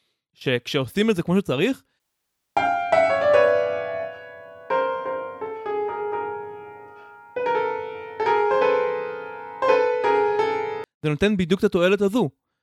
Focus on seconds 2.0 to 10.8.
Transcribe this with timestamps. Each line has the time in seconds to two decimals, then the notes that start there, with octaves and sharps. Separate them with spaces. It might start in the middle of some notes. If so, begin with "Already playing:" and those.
2.57 F5 G5
2.92 E5 F#5
3.10 C#5
3.21 D5
3.34 B4 C#5
4.70 A#4 C5
5.05 A#4 C5
5.41 A4
5.66 G#4
5.88 G#4 A#4
6.12 G#4 A#4
7.36 B4
7.46 A#4
7.55 A4
8.20 A4
8.26 G#4 A#4
8.51 C5
8.61 A4 B4
9.62 C5
9.68 A4 B4
10.04 G#4 A#4
10.39 A4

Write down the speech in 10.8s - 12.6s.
זה נותן בדיוק את התועלת הזו,